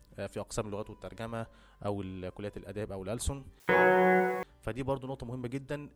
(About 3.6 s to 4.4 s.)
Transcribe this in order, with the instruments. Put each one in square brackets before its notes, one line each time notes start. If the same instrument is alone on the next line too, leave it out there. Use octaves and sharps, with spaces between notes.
[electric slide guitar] F#3 [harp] B4 C#5 G#5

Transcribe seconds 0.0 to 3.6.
آه، في أقسام اللغات والترجمة أو كليات الآداب أو الألسن.